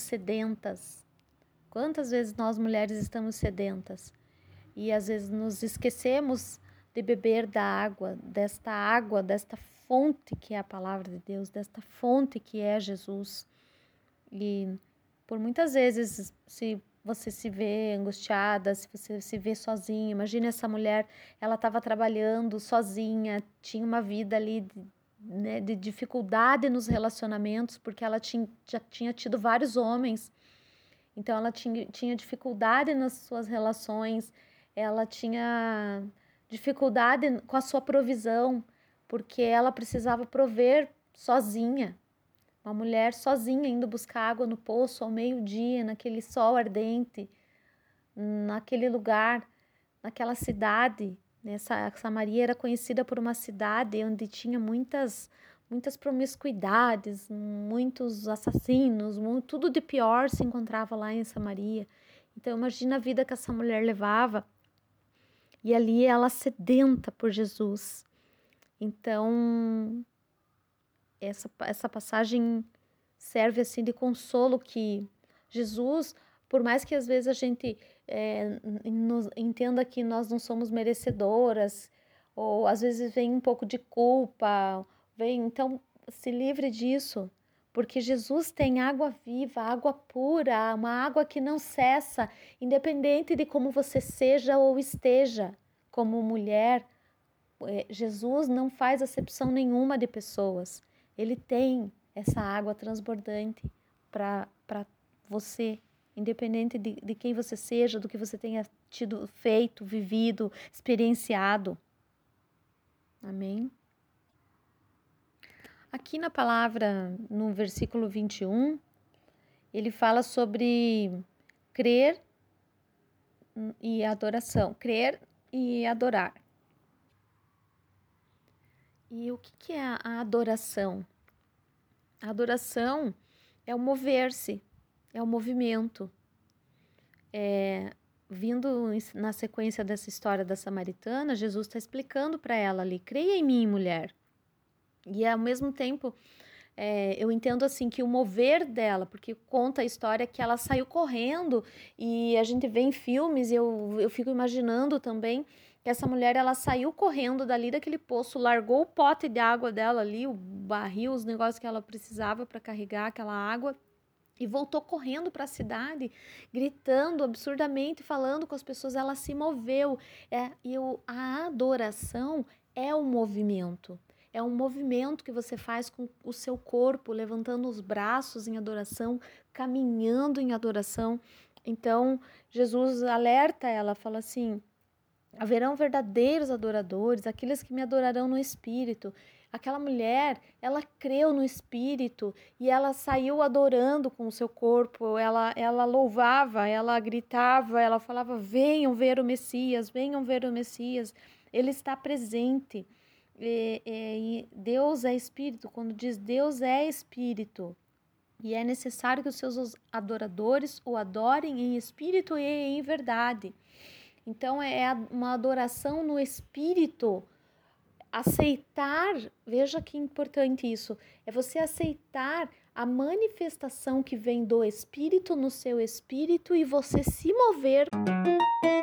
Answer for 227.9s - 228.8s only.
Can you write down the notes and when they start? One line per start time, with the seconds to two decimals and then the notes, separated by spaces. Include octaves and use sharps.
227.93 G#2
228.07 F#3
228.25 F4
228.40 A#5
228.63 E4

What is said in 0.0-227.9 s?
sedentas? Quantas vezes nós mulheres estamos sedentas? E às vezes nos esquecemos de beber da água, desta água, desta fonte que é a palavra de Deus, desta fonte que é Jesus. E por muitas vezes, se você se vê angustiada, se você se vê sozinha. Imagina essa mulher, ela estava trabalhando sozinha, tinha uma vida ali de, né, de dificuldade nos relacionamentos, porque ela tinha, já tinha tido vários homens, então ela tinha, tinha dificuldade nas suas relações, ela tinha dificuldade com a sua provisão, porque ela precisava prover sozinha. Uma mulher sozinha indo buscar água no poço ao meio-dia, naquele sol ardente, naquele lugar, naquela cidade. Essa Samaria era conhecida por uma cidade onde tinha muitas muitas promiscuidades, muitos assassinos, muito, tudo de pior se encontrava lá em Samaria. Então imagina a vida que essa mulher levava. E ali ela sedenta por Jesus. Então essa, essa passagem serve assim de consolo que Jesus, por mais que às vezes a gente é, nos, entenda que nós não somos merecedoras, ou às vezes vem um pouco de culpa, vem, então se livre disso, porque Jesus tem água viva, água pura, uma água que não cessa, independente de como você seja ou esteja, como mulher. É, Jesus não faz acepção nenhuma de pessoas. Ele tem essa água transbordante para você, independente de, de quem você seja, do que você tenha tido feito, vivido, experienciado. Amém? Aqui na palavra, no versículo 21, ele fala sobre crer e adoração. Crer e adorar. E o que, é a adoração? A adoração é o mover-se, é o movimento. É, vindo na sequência dessa história da samaritana, Jesus está explicando para ela ali: creia em mim, mulher. E ao mesmo tempo, é, eu entendo assim que o mover dela, porque conta a história que ela saiu correndo e a gente vê em filmes, eu, eu fico imaginando também que essa mulher ela saiu correndo dali daquele poço, largou o pote de água dela ali, o barril, os negócios que ela precisava para carregar aquela água e voltou correndo para a cidade, gritando absurdamente, falando com as pessoas. Ela se moveu. É, e o, a adoração é um movimento. É um movimento que você faz com o seu corpo, levantando os braços em adoração, caminhando em adoração. Então, Jesus alerta ela, fala assim: Haverão verdadeiros adoradores, aqueles que me adorarão no espírito. Aquela mulher, ela creu no espírito e ela saiu adorando com o seu corpo. Ela, ela louvava, ela gritava, ela falava: Venham ver o Messias, venham ver o Messias. Ele está presente. E, e, Deus é espírito. Quando diz Deus é espírito, e é necessário que os seus adoradores o adorem em espírito e em verdade. Então é uma adoração no espírito. Aceitar, veja que importante isso, é você aceitar a manifestação que vem do espírito no seu espírito e você se mover